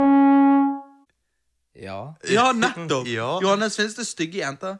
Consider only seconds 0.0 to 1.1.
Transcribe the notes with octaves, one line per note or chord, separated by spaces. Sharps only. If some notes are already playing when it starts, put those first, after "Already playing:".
Already playing: C#4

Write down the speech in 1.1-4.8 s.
Ja. Ja, nettopp! Ja. Johannes, finnes det stygge jenter?